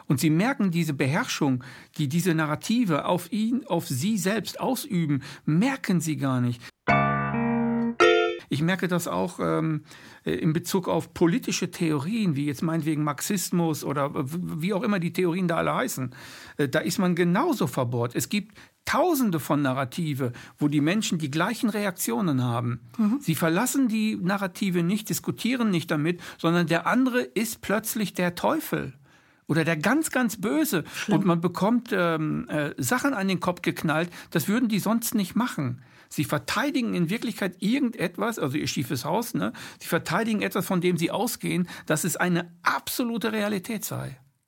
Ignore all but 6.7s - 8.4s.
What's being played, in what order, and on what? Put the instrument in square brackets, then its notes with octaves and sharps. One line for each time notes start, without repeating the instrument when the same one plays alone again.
[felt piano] C#2 F5 C#7 [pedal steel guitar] B4 A5 D6
[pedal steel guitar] A#3
[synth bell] F4 A4 B4 [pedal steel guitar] F5 [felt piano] E6 A#6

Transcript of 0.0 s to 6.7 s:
Und sie merken diese Beherrschung, die diese Narrative auf ihn, auf sie selbst ausüben, merken sie gar nicht.